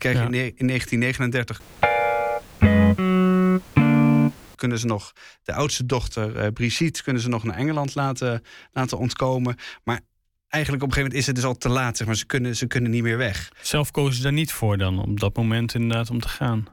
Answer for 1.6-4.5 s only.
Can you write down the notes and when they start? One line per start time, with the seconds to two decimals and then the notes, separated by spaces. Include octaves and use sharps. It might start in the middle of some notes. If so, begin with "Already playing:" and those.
1.83 A#4 B4 D5 F5 G#5
2.62 F#2 G#3 B4 D#5
2.98 F#3
3.77 D3 A#3 D4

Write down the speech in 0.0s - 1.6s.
krijgen in, in 1939